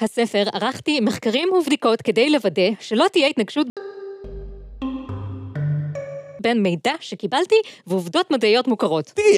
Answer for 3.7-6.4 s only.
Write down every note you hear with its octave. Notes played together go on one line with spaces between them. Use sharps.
G4
G1
C4
G2
D3
C#5